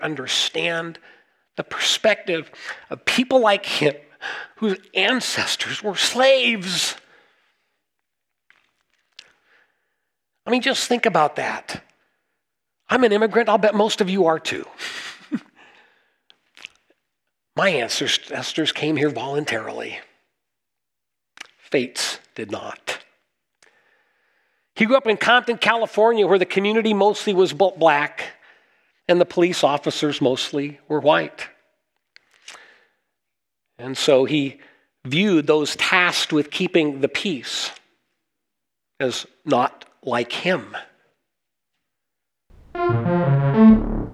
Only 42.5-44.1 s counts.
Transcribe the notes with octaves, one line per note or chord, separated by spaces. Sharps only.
F4
A#2
F3
C#3
C#3
A3
D1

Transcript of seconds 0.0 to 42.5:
understand the perspective of people like him whose ancestors were slaves. I mean, just think about that. I'm an immigrant. I'll bet most of you are too. My ancestors came here voluntarily. Fates did not. He grew up in Compton, California, where the community mostly was black and the police officers mostly were white. And so he viewed those tasked with keeping the peace as not like him.